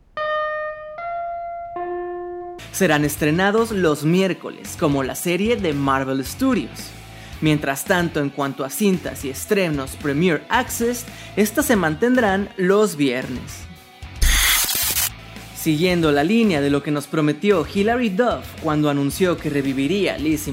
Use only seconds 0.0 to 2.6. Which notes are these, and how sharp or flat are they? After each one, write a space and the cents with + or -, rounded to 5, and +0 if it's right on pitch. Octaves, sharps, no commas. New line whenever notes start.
D#5 -30
F5 -25
F4 +20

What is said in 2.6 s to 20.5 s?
serán estrenados los miércoles, como la serie de Marvel Studios. Mientras tanto, en cuanto a cintas y estrenos Premier Access, estas se mantendrán los viernes. Siguiendo la línea de lo que nos prometió Hilary Duff cuando anunció que reviviría Lizzie